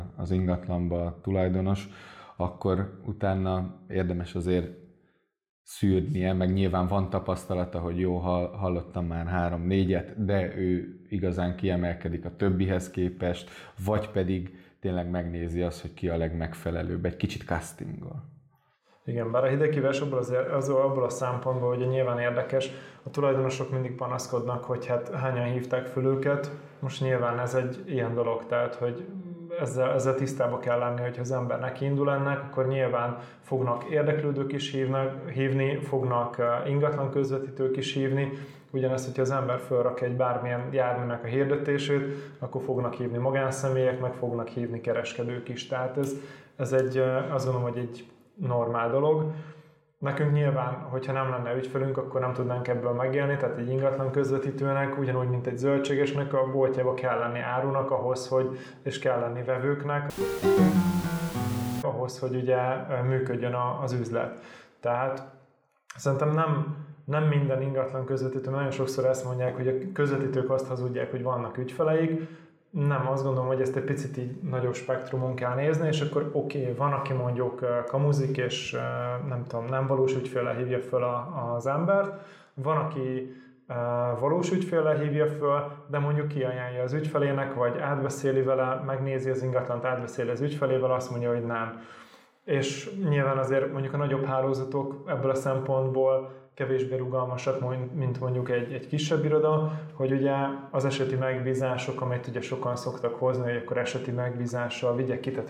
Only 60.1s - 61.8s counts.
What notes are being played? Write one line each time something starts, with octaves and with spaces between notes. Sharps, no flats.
G4 A#4
E4 F4 G4 D#5
D2 D#3 F#3 E4 A#4 C#5
F#2 F3
E3 F3
G#2 B2